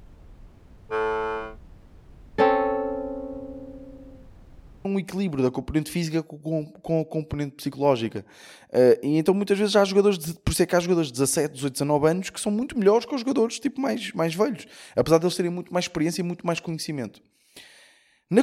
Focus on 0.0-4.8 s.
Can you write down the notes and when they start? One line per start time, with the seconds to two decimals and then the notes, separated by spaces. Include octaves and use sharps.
0.91 A2 A4
2.38 C4 C#4 A4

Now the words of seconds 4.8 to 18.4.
um equilíbrio da componente física com, com, com a componente psicológica. Uh, e então muitas vezes há jogadores, de, por isso é que há jogadores de 17, 18, 19 anos que são muito melhores que os jogadores tipo mais, mais velhos, apesar de eles terem muito mais experiência e muito mais conhecimento. Na